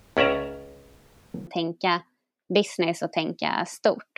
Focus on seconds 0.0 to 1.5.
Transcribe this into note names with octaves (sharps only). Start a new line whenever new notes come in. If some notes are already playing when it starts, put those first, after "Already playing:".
C#2 C#4 D5 E5 A#5